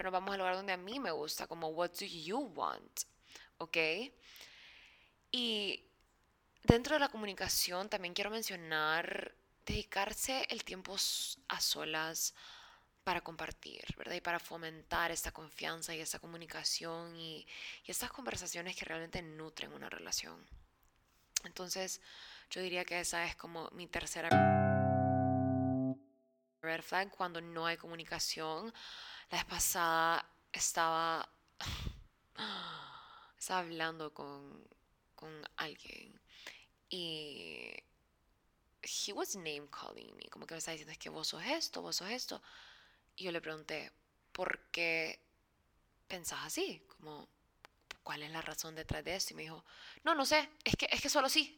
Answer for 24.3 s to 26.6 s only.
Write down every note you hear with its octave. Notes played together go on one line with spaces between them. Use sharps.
G2 C3 F#5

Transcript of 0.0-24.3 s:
nos vamos al lugar donde a mí me gusta, como what do you want? ¿Ok? Y dentro de la comunicación también quiero mencionar dedicarse el tiempo a solas para compartir, ¿verdad? Y para fomentar esta confianza y esta comunicación y, estas conversaciones que realmente nutren una relación. Entonces, yo diría que esa es como mi tercera